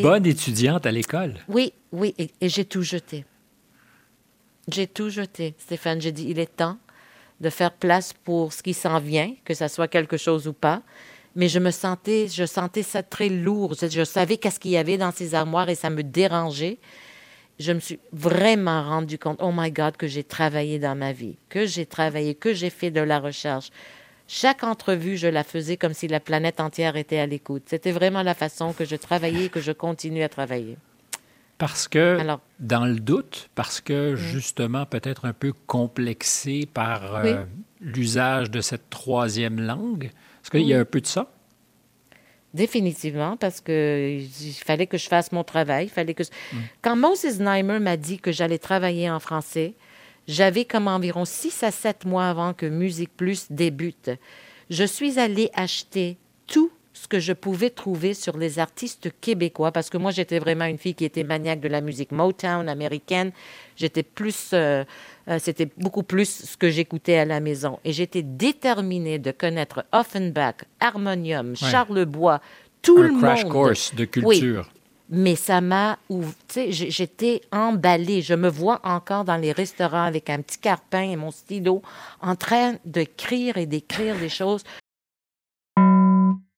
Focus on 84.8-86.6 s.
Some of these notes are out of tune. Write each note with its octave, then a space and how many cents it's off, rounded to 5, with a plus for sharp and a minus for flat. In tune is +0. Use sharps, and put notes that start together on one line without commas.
F#3 +30 B5 +25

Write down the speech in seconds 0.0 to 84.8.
bonne étudiante à l'école. Oui, oui, et j'ai tout jeté. J'ai tout jeté, Stéphane. J'ai dit, il est temps de faire place pour ce qui s'en vient, que ça soit quelque chose ou pas. Mais je me sentais, je sentais ça très lourd. Je, savais qu'est-ce qu'il y avait dans ces armoires et ça me dérangeait. Je me suis vraiment rendu compte, oh my God, que j'ai travaillé dans ma vie, que j'ai travaillé, que j'ai fait de la recherche. Chaque entrevue, je la faisais comme si la planète entière était à l'écoute. C'était vraiment la façon que je travaillais et que je continue à travailler. Parce que, dans le doute, parce que justement peut-être un peu complexé par euh, l'usage de cette troisième langue, est-ce qu'il y a un peu de ça? Définitivement, parce que il fallait que je fasse mon travail. Il fallait que mm. Quand Moses Neimer m'a dit que j'allais travailler en français, j'avais comme environ six à sept mois avant que Musique Plus débute. Je suis allée acheter tout ce que je pouvais trouver sur les artistes québécois, parce que moi, j'étais vraiment une fille qui était maniaque de la musique Motown américaine. J'étais plus, euh, euh, c'était beaucoup plus ce que j'écoutais à la maison. Et j'étais déterminée de connaître Offenbach, Harmonium, Charlebois, tout le monde. Un crash course de culture mais ça m'a, j'étais emballée. Je me vois encore dans les restaurants avec un petit carpin et mon stylo en train d'écrire et d'écrire des choses.